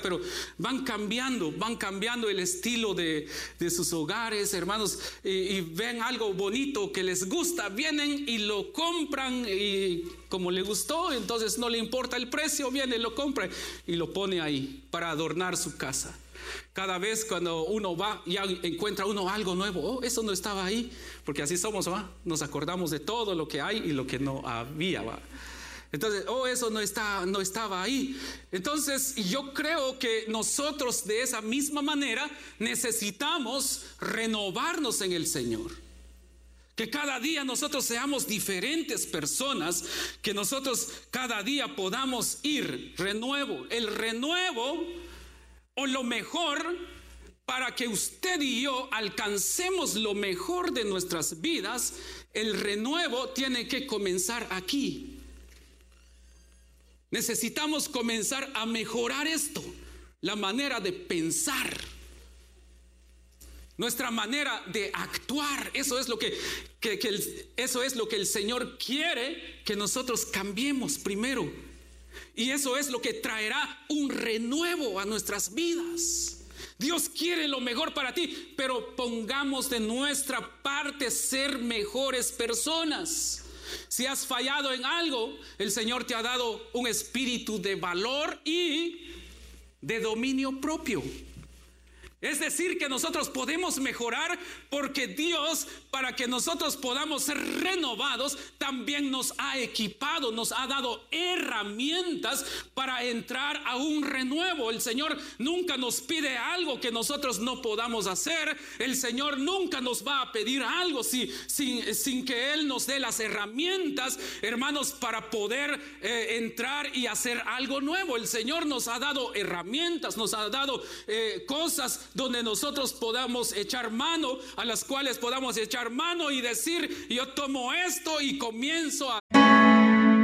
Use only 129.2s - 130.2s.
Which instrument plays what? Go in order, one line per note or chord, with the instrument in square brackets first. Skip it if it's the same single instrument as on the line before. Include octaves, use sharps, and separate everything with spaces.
[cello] A3 [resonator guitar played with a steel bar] C#4 B4